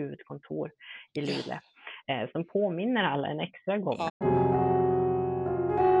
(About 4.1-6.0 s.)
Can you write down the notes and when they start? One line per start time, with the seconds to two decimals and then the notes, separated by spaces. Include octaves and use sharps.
4.21 F2 C3 F#3 G#4
4.52 F#4
5.46 F4
5.69 G#4
5.77 F#4